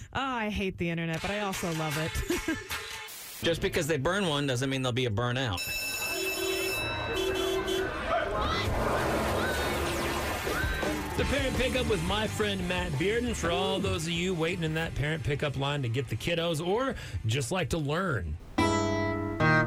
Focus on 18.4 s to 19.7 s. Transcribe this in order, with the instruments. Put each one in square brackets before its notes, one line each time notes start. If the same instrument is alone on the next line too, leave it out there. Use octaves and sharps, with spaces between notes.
[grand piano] G2 G#3 [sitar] E4
[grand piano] A#2 [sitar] D#3